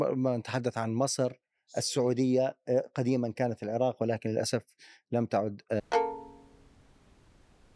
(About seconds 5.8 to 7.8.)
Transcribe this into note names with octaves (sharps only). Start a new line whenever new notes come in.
C#3 A#3 A4